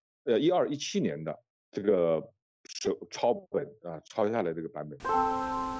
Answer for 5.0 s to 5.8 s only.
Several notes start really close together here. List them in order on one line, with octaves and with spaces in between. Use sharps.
C5 A4 C4